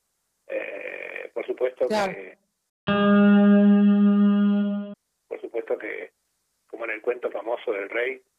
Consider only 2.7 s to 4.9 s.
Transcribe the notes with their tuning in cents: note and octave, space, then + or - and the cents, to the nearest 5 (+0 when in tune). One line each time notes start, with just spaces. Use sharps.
G#3 -35